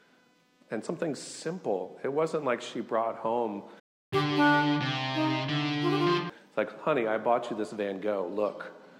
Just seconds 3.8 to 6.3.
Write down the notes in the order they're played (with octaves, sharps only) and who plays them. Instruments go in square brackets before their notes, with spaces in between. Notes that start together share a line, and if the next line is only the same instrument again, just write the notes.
[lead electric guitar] D3 [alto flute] G4
[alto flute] D4
[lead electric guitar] C3
[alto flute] D#4
[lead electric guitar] D3
[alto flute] F4
G4
F4
[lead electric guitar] F3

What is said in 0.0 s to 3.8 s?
And something simple. It wasn't like she brought home,